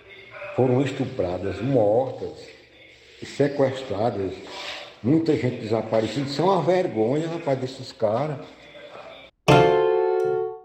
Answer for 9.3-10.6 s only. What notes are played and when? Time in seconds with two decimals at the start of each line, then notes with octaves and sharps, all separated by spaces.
9.49 D3 F4 F#4 A4 C5